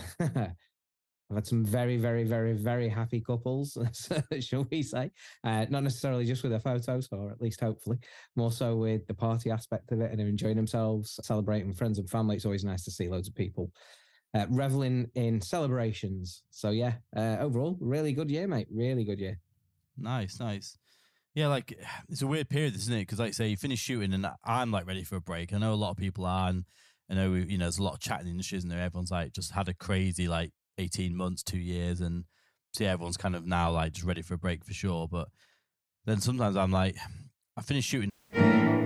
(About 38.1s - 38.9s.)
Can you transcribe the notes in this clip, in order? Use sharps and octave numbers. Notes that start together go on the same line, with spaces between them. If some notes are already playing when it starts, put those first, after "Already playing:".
A2 E3 A#3 D4 A#4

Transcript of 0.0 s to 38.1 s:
I've had some very, very, very, very happy couples, shall we say? Uh, not necessarily just with their photos, or at least hopefully, more so with the party aspect of it and enjoying themselves, celebrating friends and family. It's always nice to see loads of people uh, reveling in celebrations. So yeah, uh, overall, really good year, mate. Really good year. Nice, nice. Yeah, like it's a weird period, isn't it? Because like say you finish shooting and I'm like ready for a break. I know a lot of people are, and I know we, you know there's a lot of chat in the industry, there? Everyone's like just had a crazy like 18 months, two years, and so yeah, everyone's kind of now like just ready for a break for sure. But then sometimes I'm like, I finish shooting